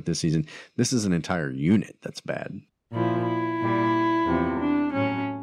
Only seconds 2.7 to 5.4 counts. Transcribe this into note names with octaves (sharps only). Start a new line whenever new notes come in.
A#2 F3 E4
E4
A#2 G3
E2 C3 F3
D4
A2 F#3 C#4